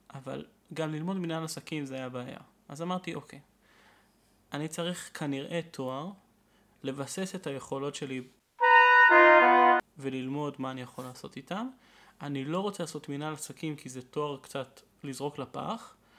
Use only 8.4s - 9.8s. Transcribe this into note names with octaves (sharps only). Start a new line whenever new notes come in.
B4 A#5
D#4 F4
B3 F4